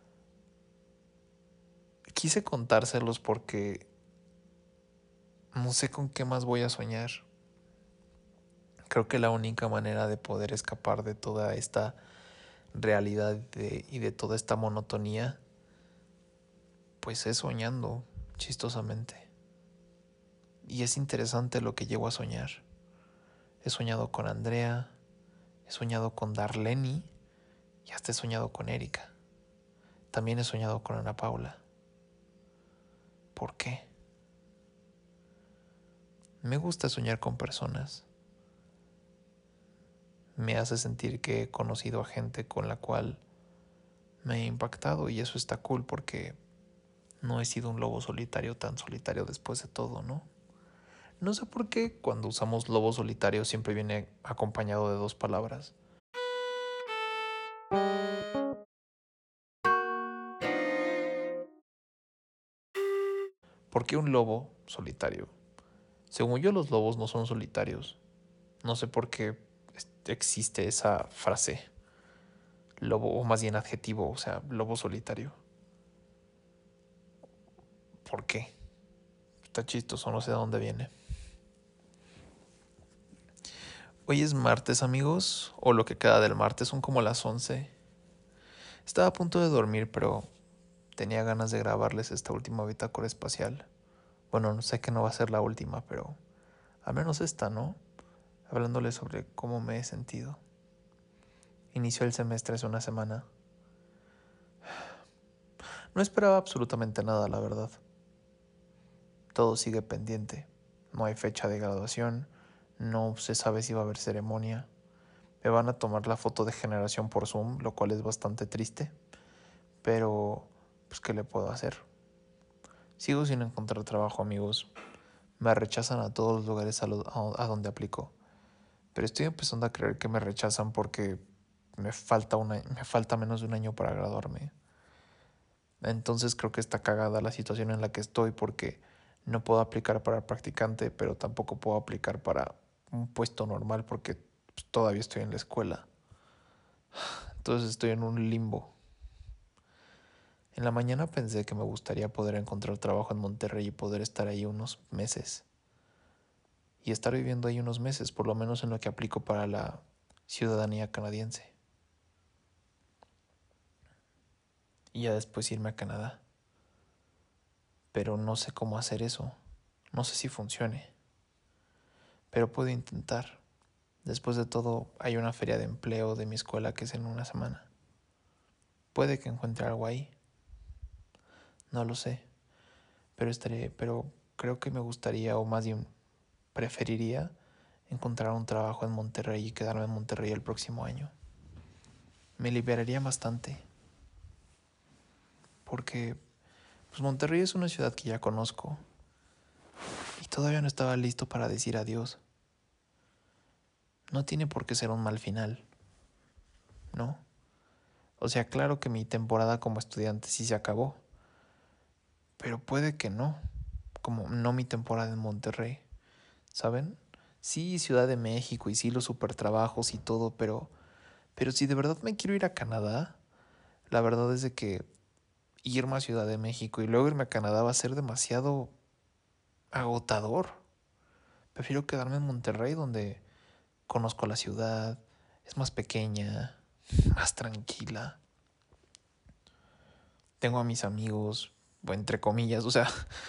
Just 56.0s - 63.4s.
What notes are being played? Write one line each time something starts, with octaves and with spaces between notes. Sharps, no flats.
B4
A4
G3 G#3 G4 D#5
C#4
A#3 F#4 C#6 G6
F3 B3 D4 D#4 F4
G4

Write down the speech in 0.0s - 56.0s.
Quise contárselos porque no sé con qué más voy a soñar. Creo que la única manera de poder escapar de toda esta realidad y de toda esta monotonía, pues es soñando chistosamente. Y es interesante lo que llego a soñar. He soñado con Andrea, he soñado con Darlene y hasta he soñado con Erika. También he soñado con Ana Paula. ¿Por qué? Me gusta soñar con personas me hace sentir que he conocido a gente con la cual me he impactado y eso está cool porque no he sido un lobo solitario tan solitario después de todo, ¿no? No sé por qué cuando usamos lobo solitario siempre viene acompañado de dos palabras.